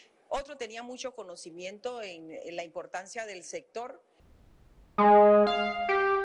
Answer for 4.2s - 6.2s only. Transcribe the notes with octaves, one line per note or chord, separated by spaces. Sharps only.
G#3
F5
G4